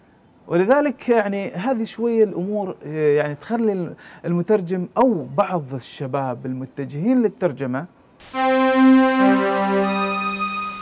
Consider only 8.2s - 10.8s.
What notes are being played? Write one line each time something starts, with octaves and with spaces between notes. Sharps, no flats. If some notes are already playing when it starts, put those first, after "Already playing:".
C4
G3
D#6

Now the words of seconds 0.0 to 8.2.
ولذلك يعني هذه شوية الأمور آه، يعني تخلي المترجم أو بعض الشباب المتجهين للترجمة.